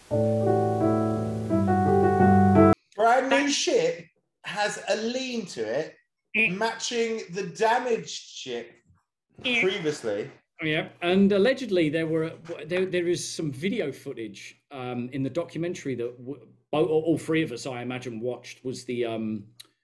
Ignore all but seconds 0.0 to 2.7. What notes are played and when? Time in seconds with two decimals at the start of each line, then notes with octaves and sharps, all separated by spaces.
0.11 A2 D4
0.41 G4
0.46 E3 F#4
0.80 A2 E4
1.16 E3
1.50 G2 E4
1.67 F#4
1.85 D3 G4
2.03 F#4
2.20 G2 F#4
2.55 D3 E4